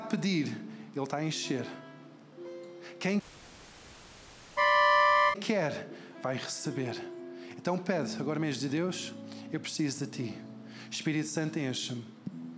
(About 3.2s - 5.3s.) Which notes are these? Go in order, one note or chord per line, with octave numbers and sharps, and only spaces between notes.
D5 B5 C6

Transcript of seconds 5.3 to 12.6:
quer, vai receber. Então pede agora mesmo de Deus: Eu preciso de Ti. Espírito Santo, enche-me.